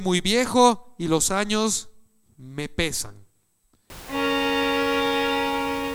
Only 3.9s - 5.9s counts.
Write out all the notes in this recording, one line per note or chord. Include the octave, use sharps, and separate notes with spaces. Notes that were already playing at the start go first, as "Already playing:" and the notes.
C#4 A#4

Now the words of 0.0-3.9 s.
muy viejo y los años me pesan.